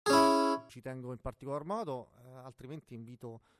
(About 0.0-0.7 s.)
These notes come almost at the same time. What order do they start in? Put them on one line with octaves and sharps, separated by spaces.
G#4 C#4 E4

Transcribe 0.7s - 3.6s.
ci tengo in particolar modo, eh, altrimenti invito